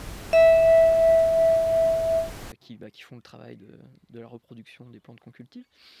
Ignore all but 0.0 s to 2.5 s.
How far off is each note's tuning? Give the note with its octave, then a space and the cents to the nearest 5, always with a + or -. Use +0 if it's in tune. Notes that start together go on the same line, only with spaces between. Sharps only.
E5 -10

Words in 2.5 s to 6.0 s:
bah, qui font le travail de, de, la reproduction des plantes qu'on cultive.